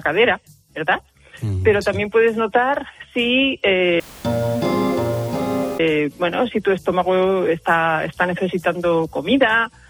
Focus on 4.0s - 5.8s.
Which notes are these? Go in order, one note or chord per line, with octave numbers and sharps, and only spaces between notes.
A#2
G3 C4 F4 G#4
A#2
G3 C4 F4 G#4